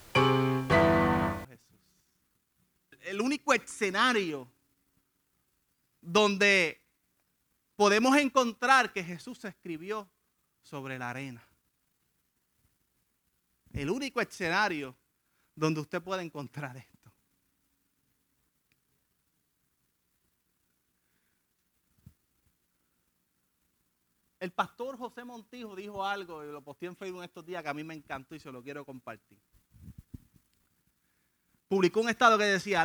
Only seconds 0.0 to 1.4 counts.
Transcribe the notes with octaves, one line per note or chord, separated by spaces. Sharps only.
C3 C4 G#4 C#6 D7 F#7
G1 E2 B3 E4 B6